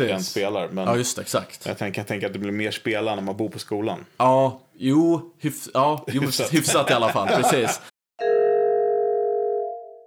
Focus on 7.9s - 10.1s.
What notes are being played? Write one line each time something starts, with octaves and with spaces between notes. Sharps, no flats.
G#4 A#4 E5 F5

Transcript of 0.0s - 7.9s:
än spelar. Men ja, just det, exakt. jag tänker, jag tänker att det blir mer spela när man bor på skolan. Ja, jo, hyfs, ja, jo Hyfsat. hyfsat. i alla fall. Precis.